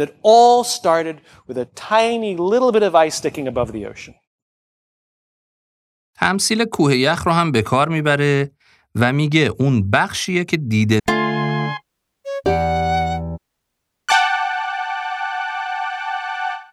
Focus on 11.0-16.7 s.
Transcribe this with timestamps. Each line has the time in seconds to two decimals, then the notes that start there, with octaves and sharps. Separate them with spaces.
11.08 D3 A3 F4 G#5 C6
12.25 C#5
12.46 E2 G4 D5 F#5
14.09 F#5 G5 A5 D6 F#6